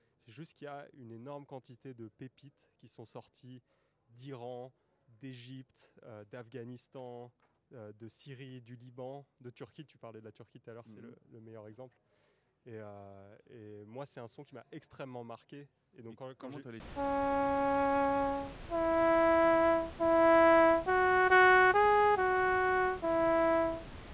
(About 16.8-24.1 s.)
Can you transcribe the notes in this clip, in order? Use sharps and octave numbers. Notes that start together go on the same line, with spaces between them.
C#4
E4
E4
F#4
F#4
G#4
F#4
E4